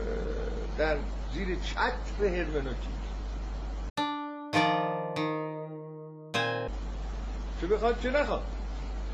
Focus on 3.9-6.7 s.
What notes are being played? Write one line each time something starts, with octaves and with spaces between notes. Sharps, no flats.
D4
D#3 F3 F4 D5 A#5
D#3
A#2 C4 C5 G#5